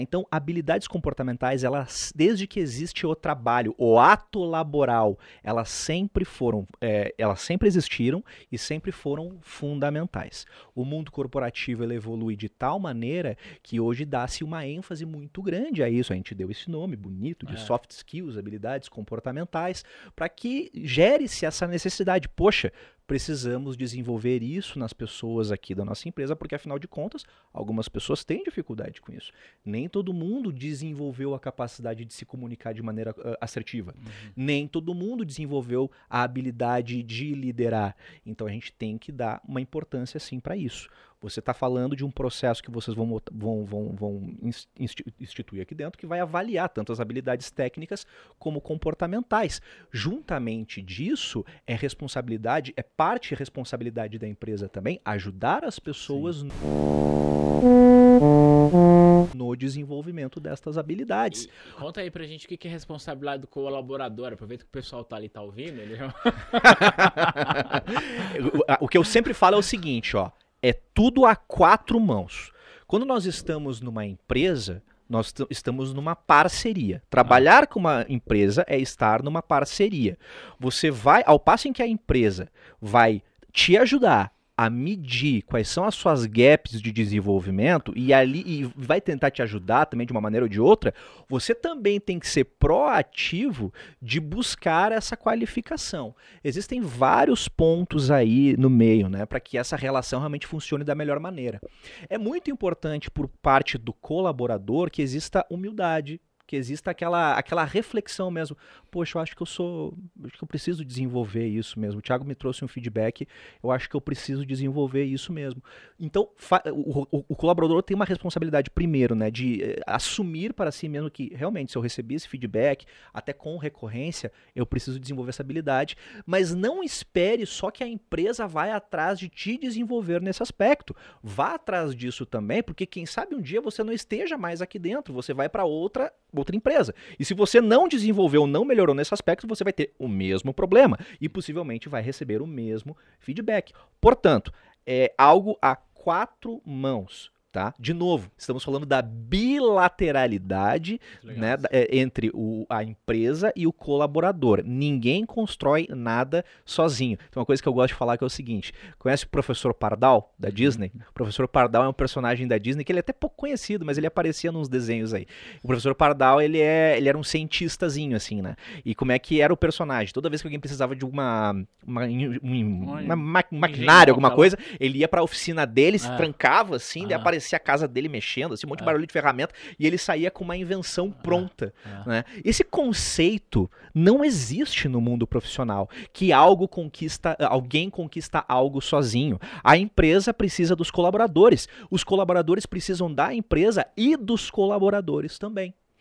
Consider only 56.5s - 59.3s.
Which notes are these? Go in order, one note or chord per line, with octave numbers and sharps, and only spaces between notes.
D2
B3
D3
F3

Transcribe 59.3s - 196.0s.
no desenvolvimento destas habilidades. E, conta aí pra gente o que é responsabilidade do colaborador. Aproveita que o pessoal tá ali tá ouvindo. Ele... o que eu sempre falo é o seguinte, ó. É tudo a quatro mãos. Quando nós estamos numa empresa, nós estamos numa parceria. Trabalhar ah. com uma empresa é estar numa parceria. Você vai, ao passo em que a empresa vai te ajudar a medir quais são as suas gaps de desenvolvimento e ali e vai tentar te ajudar também de uma maneira ou de outra, você também tem que ser proativo de buscar essa qualificação. Existem vários pontos aí no meio, né, para que essa relação realmente funcione da melhor maneira. É muito importante por parte do colaborador que exista humildade, que exista aquela, aquela reflexão mesmo. Poxa, eu acho que eu sou. Acho que eu preciso desenvolver isso mesmo. O Thiago me trouxe um feedback, eu acho que eu preciso desenvolver isso mesmo. Então, o, o, o, colaborador tem uma responsabilidade, primeiro, né, de eh, assumir para si mesmo que realmente, se eu recebi esse feedback, até com recorrência, eu preciso desenvolver essa habilidade. Mas não espere só que a empresa vai atrás de te desenvolver nesse aspecto. Vá atrás disso também, porque quem sabe um dia você não esteja mais aqui dentro, você vai para outra outra empresa. E se você não desenvolveu, não melhorou nesse aspecto, você vai ter o mesmo problema e possivelmente vai receber o mesmo feedback. Portanto, é algo a quatro mãos. Tá? De novo, estamos falando da bilateralidade né, é, entre o, a empresa e o colaborador. Ninguém constrói nada sozinho. Então, uma coisa que eu gosto de falar que é o seguinte: conhece o professor Pardal da Disney? O professor Pardal é um personagem da Disney que ele é até pouco conhecido, mas ele aparecia nos desenhos aí. O professor Pardal ele, é, ele era um cientistazinho, assim, né? E como é que era o personagem? Toda vez que alguém precisava de uma, uma, uma, uma maquinária, alguma coisa, ele ia para a oficina dele, se ah. trancava assim, ah. aparecia parecia a casa dele mexendo, assim, um monte de é. barulho de ferramenta, e ele saía com uma invenção é. pronta. É. Né? Esse conceito não existe no mundo profissional, que algo conquista, alguém conquista algo sozinho. A empresa precisa dos colaboradores, os colaboradores precisam da empresa e dos colaboradores também.